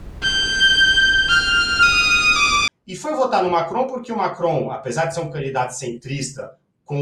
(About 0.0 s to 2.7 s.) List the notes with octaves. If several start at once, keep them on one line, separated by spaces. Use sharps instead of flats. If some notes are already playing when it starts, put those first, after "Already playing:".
G6
F6
D#6
D6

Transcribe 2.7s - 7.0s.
e foi votar no Macron porque o Macron, apesar de ser um candidato centrista com